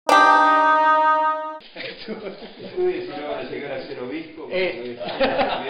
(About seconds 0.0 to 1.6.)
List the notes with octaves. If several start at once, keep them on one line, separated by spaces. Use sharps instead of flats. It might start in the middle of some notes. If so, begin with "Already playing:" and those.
D4 D#4 G4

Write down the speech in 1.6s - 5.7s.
estudien si no van a llegar a ser obispo. Eh. Me